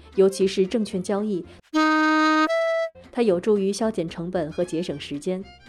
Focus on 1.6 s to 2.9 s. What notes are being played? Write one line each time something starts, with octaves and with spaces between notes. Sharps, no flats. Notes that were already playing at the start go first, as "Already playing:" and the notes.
D#4
E5